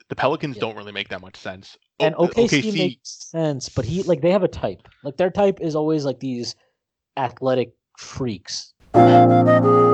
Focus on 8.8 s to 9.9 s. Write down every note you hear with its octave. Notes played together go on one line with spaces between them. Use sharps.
A#1 A#2 F3 C4 F5
F5
F5
D#5
G#4